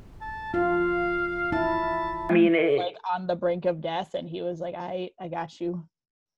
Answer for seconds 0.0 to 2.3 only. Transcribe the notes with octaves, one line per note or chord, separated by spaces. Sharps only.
A5
F4 F5
E4 A5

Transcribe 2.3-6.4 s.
mean it, like on the brink of death, and he was like, I I got you.